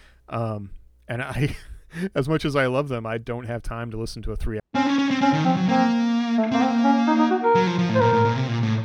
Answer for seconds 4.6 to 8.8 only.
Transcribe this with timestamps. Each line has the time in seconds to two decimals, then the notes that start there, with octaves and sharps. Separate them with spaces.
4.75 C4 C#4
4.87 C#4
4.98 C#4
5.11 C4
5.21 C4 C#4
5.33 D#3
5.44 F3 C4
5.57 F#3
5.68 A#3 C4
6.38 A3
6.52 A#3 C4
6.62 A#3 C4
6.84 C#4
7.08 D#4
7.19 D#4
7.31 F#4
7.43 A#4
7.55 F#3
7.67 F3
7.78 F3
7.89 A2
7.95 C5
8.01 A#2 A#4
8.13 A2
8.25 A#2
8.36 C3
8.47 A#2
8.63 A2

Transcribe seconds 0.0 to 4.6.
um, and I, as much as I love them, I don't have time to listen to a three